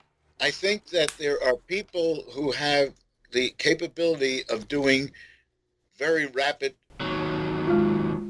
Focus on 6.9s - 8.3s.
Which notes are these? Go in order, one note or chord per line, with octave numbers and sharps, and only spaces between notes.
D#2 F#3
G#3 F4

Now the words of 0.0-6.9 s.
I think that there are people who have the capability of doing very rapid